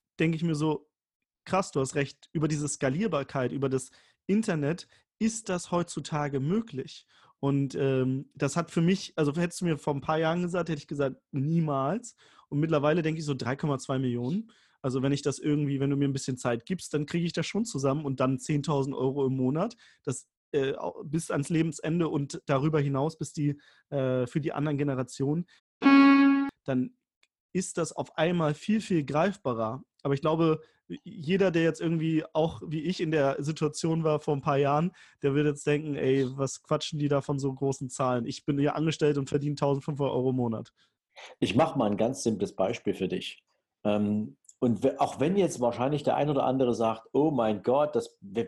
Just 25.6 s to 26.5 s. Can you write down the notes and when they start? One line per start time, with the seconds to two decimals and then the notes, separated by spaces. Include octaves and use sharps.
25.82 C#4